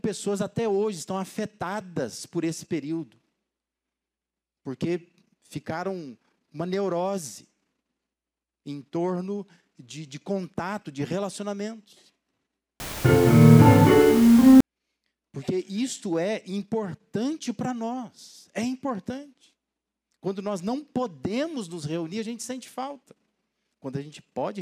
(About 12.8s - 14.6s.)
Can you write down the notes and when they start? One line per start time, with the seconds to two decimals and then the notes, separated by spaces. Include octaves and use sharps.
13.04 C3 F4 A4
13.26 A#2 D#3 A3
13.59 G#2 D3 E3 B3 C#4 A5
13.85 D4 F#4 G#4 A4
14.10 A#3
14.39 C4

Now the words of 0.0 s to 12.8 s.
pessoas até hoje estão afetadas por esse período. Porque ficaram uma neurose em torno de, de contato, de relacionamentos.